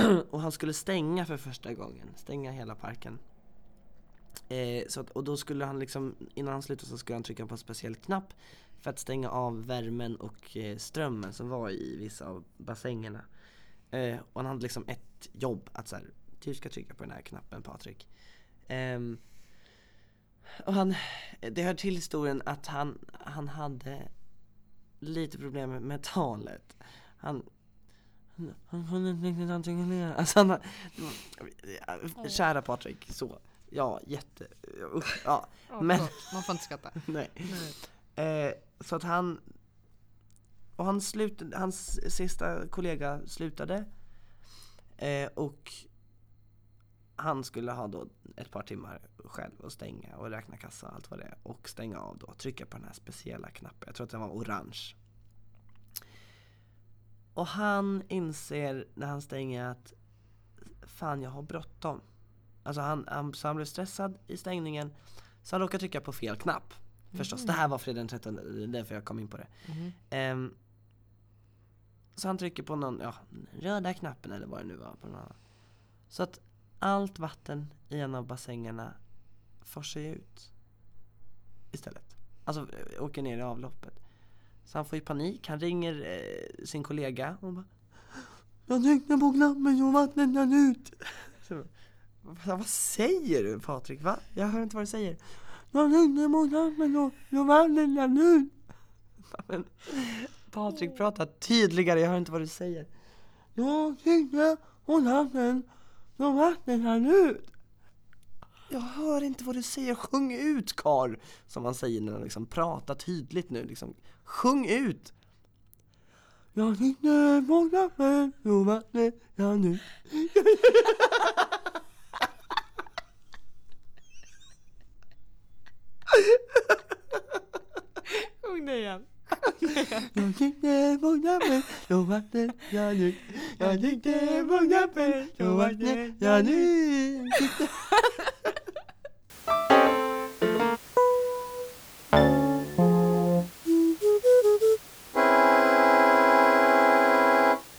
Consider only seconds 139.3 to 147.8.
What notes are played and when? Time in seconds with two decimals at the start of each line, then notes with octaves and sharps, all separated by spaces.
139.48 E5 D6
139.70 C4 C#4 G4 A4 C#5 D#5
139.85 C4 A4
140.42 F3 A3
140.55 A3 A#3
140.97 B4
142.13 D2 C#4 A6
142.78 F3 G#4
143.66 E4
144.02 G#4
144.24 B4
144.43 G#4
144.61 A4
145.16 C4 C#4 E4 G#4 B4